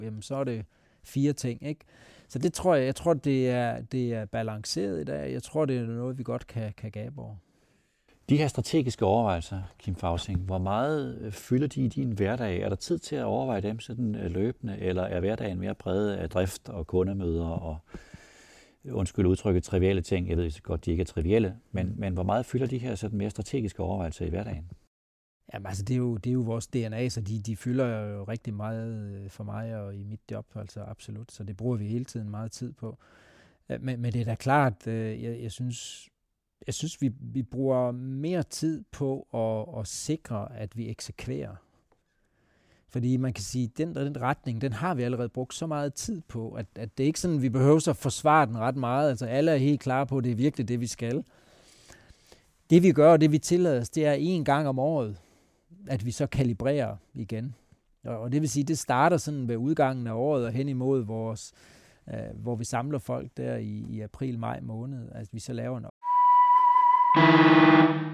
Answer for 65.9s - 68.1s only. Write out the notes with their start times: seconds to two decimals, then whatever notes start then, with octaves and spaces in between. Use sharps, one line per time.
66.03 B5
67.16 D#3 E4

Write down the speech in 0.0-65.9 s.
jamen, så er det fire ting, ikke? Så det tror jeg, jeg tror, det er, det er balanceret i dag. Jeg tror, det er noget, vi godt kan, kan gabe over. De her strategiske overvejelser, Kim Fausing, hvor meget øh, fylder de i din hverdag? Er der tid til at overveje dem sådan øh, løbende, eller er hverdagen mere præget af drift og kundemøder og undskyld udtrykket, trivielle ting? Jeg ved så godt, de ikke er trivielle, men, men hvor meget fylder de her sådan mere strategiske overvejelser i hverdagen? Jamen, altså, det er jo, det er jo vores DNA, så de, de fylder jo rigtig meget øh, for mig og i mit job, altså absolut. Så det bruger vi hele tiden meget tid på. Øh, men, men det er da klart, øh, jeg, jeg synes, jeg synes vi, vi bruger mere tid på at, at sikre, at vi eksekverer. Fordi man kan sige, at den, den retning, den har vi allerede brugt så meget tid på, at, at det er ikke sådan, at vi behøver at forsvare den ret meget. Altså alle er helt klar på, at det er virkelig det, vi skal. Det vi gør, og det vi tillader os, det er en gang om året, at vi så kalibrerer igen. Og, og det vil sige, det starter sådan ved udgangen af året og hen imod vores, øh, hvor vi samler folk der i, i april-maj måned, at vi så laver en